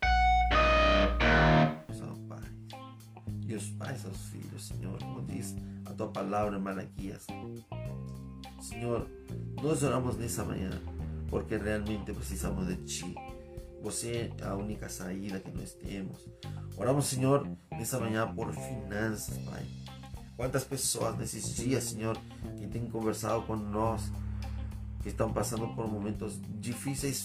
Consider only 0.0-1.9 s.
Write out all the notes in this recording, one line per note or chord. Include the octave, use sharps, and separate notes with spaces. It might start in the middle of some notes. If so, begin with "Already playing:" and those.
A#1 F#5
G2 D#5
D#2 A#2